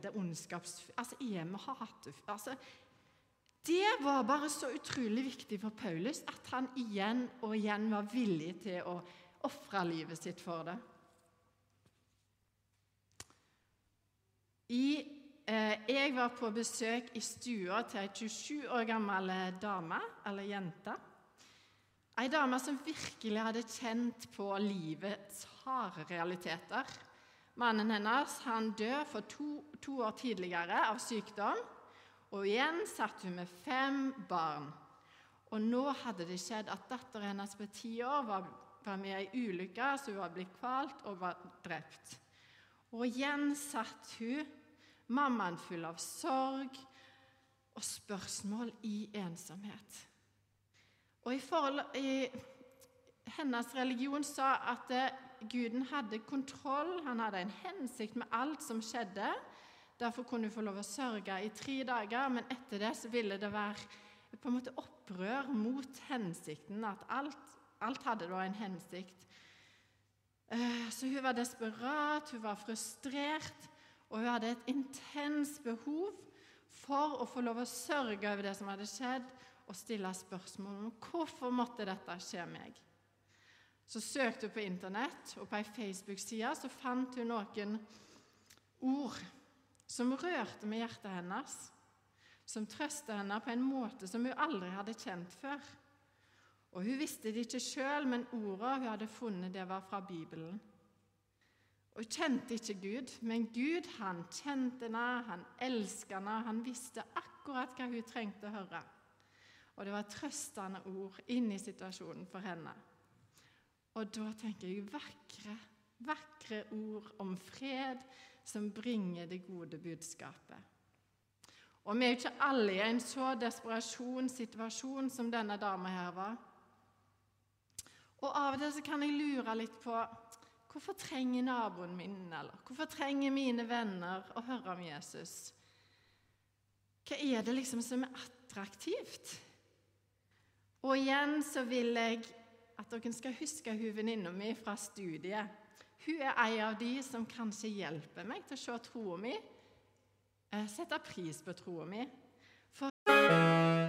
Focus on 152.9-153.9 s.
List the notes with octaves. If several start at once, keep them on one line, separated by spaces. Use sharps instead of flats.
G#3 C#4 G#4
E3